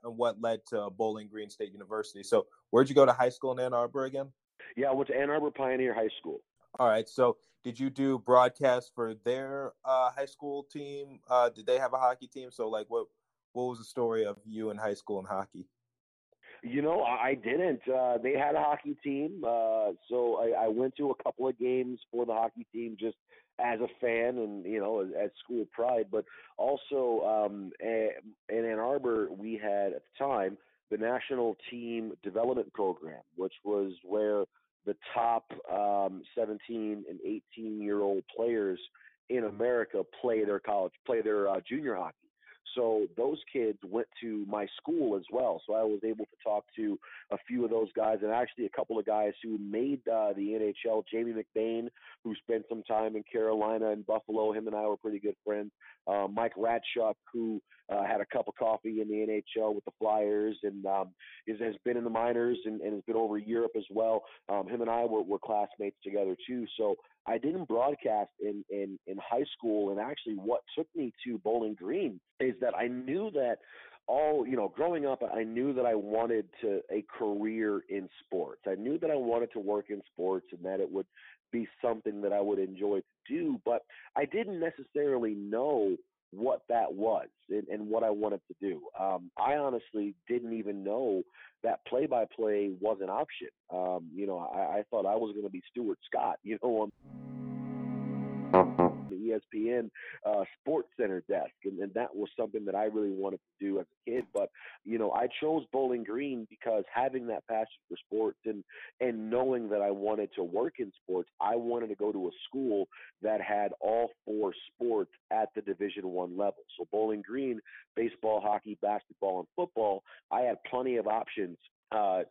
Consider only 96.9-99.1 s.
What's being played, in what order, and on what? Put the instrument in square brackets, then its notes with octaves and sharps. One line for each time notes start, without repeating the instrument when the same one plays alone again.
[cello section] C#3 G#3 B3
[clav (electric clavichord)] F#2
F2